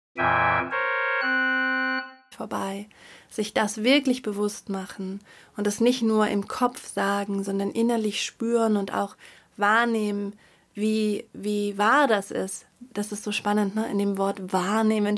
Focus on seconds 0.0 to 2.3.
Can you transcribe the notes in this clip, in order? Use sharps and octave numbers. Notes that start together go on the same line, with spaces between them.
F2 A#2 E3 E5 G5 G#5
A#4 C5 C#5
C4 F#6